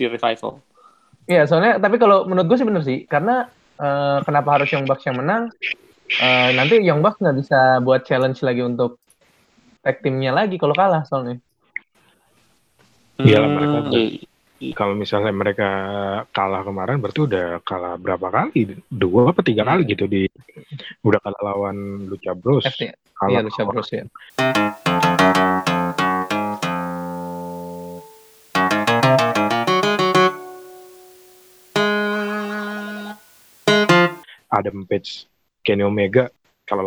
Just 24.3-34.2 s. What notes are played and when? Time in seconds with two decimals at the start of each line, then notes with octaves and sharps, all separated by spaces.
24.38 C3
24.55 G#2
24.86 F2
25.03 F2
25.19 F#2
25.35 F#2
25.67 F2
25.98 F#2
26.30 G#2
26.62 F2
28.55 F#2
28.71 G#2
28.87 A#2
29.03 C3
29.18 A#2
29.35 G#2
29.50 A#2
29.67 F#3
29.83 G#3
29.99 F#3
30.15 F#3
31.76 G#3
33.68 G#3
33.89 F3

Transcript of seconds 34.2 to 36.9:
Adam Page, Kenny Omega. Kalau